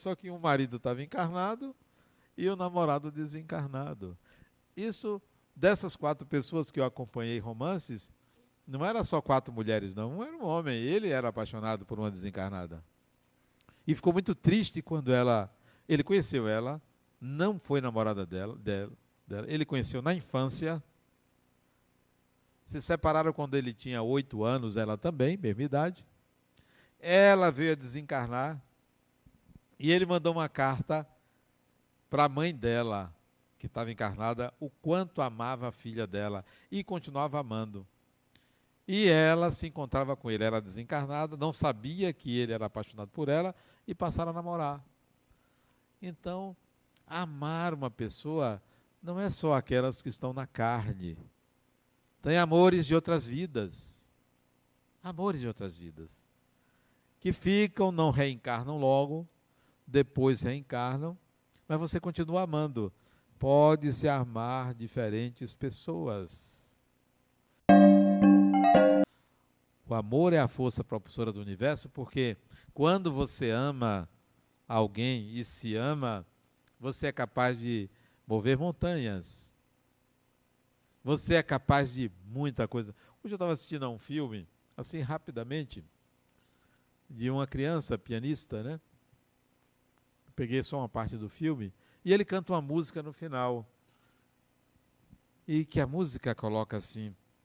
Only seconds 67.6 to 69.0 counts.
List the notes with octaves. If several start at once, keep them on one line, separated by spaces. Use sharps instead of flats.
G3 D4 D5 F5
G3 D4
G5
F5
G3 D4 C5 D#5